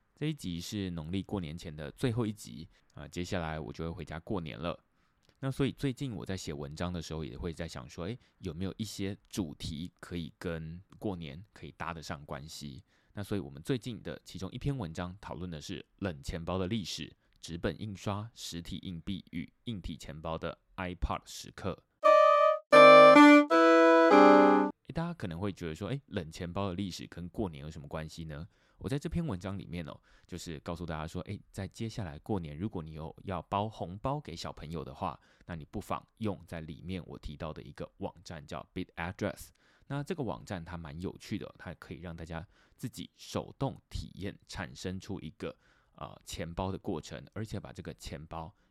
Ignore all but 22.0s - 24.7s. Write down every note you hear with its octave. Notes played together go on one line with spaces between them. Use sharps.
D5 D#5
D#3 C4 D5
D4
E4 B4
G3 C4 D4 G#4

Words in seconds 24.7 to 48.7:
诶，大家可能会觉得说，诶，冷钱包的历史跟过年有什么关系呢？我在这篇文章里面哦，就是告诉大家说，诶，在接下来过年，如果你有要包红包给小朋友的话，那你不妨用在里面我提到的一个网站叫 Bitaddress。那这个网站它蛮有趣的，它可以让大家自己手动体验产生出一个呃钱包的过程，而且把这个钱包